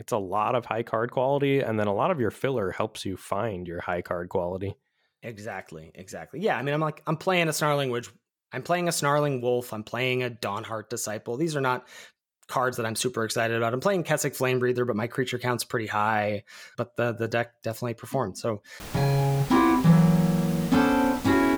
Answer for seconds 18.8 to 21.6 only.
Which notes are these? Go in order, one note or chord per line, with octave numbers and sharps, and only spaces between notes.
C#3 G5 G#5
B3 C4 E4 F4 G4 F#5
E3 F#3 A#3
B3 C#4 D4 A4 C5
B3 C#4 E4 F#4 G#4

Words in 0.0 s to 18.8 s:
It's a lot of high card quality, and then a lot of your filler helps you find your high card quality. Exactly, exactly. Yeah, I mean, I'm like, I'm playing a snarling witch. I'm playing a snarling wolf. I'm playing a Dawnhart disciple. These are not cards that I'm super excited about. I'm playing Kessig Flamebreather, but my creature count's pretty high. But the the deck definitely performed. So